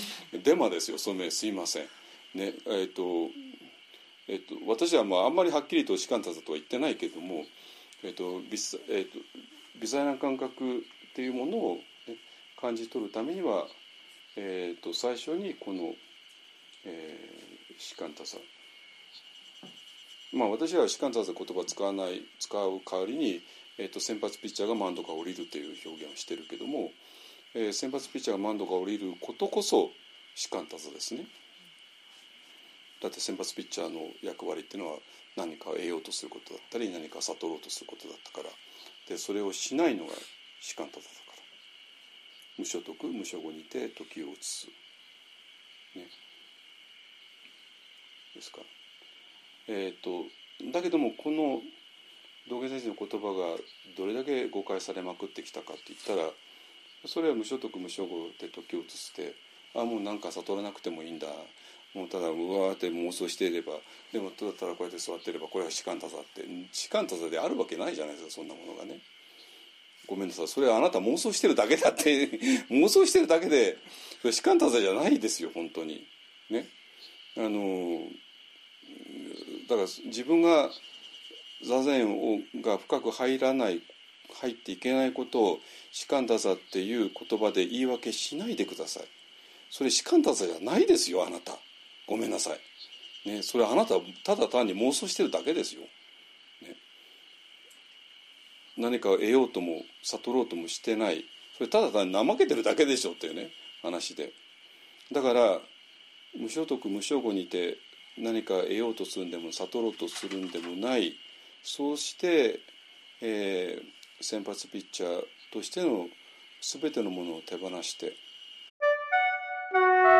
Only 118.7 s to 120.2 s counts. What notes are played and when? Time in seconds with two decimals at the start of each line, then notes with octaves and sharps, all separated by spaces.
118.82 D5
119.12 F#5
119.74 F#4 F#5
120.04 E5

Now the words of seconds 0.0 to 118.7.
デマですよそのすいません。ねえっ、ー、とえーと、私はまああんまりはっきりと士官多座とは言ってないけども、えーと微えーと、微細な感覚っていうものを、ね、感じ取るためにはえーと、最初にこの、えー、士官多さ。まあ私は士官多さ言葉使わない使う代わりに、えーと、先発ピッチャーがマウンドが降りるという表現をしてるけども、えー、先発ピッチャーがマウンドが降りることこそ士官多さですね。だって先発ピッチャーの役割っていうのは何かを得ようとすることだったり何か悟ろうとすることだったからでそれをしないのが士官多さだから無所得無所後にて時を移す。ね。ですか。えっ、ー、とだけどもこの道元先生の言葉がどれだけ誤解されまくってきたかって言ったらそれは無所得無所後で時を移してあもうなんか悟らなくてもいいんだ。もうただうわーって妄想していればでもただただこうやって座ってればこれは士官多座って。士官多座であるわけないじゃないですかそんなものがね。ごめんなさい。それはあなた妄想してるだけだって妄想してるだけでそれ士官多座じゃないですよ本当に。ね。あのだから自分が座禅をが深く入らない入っていけないことを士官多座っていう言葉で言い訳しないでください。それ士官多座じゃないですよあなた。ごめんなさい。ねそれあなたただ単に妄想してるだけですよ。ね。何かを得ようとも悟ろうともしてない。それただ単に怠けてるだけでしょっていうね話で。だから無所得無所後にて何か得ようとするんでも悟ろうとするんでもない。そうして、えー、先発ピッチャーとしての全てのものを手放して